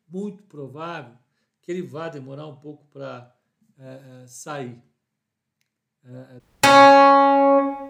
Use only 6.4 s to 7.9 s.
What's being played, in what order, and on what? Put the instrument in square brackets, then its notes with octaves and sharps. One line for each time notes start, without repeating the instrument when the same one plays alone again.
[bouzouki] C#4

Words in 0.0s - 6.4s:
muito provável que ele vá demorar um pouco para é, é, sair é,